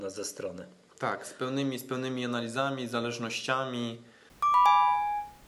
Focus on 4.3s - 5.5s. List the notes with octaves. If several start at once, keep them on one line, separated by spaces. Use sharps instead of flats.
D6
B5
G#5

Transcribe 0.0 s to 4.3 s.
nas ze strony. Tak, z pełnymi, z pełnymi analizami, zależnościami,